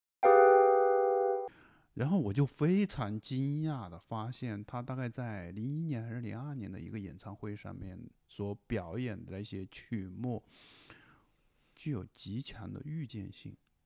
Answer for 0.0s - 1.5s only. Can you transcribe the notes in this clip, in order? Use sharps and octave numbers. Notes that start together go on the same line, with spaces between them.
G4 G#4 B4 F5 G5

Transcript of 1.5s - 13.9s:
然后我就非常惊讶的发现，他大概在零一年还是零二年的一个演唱会上面所表演的一些曲目。具有极强的预见性，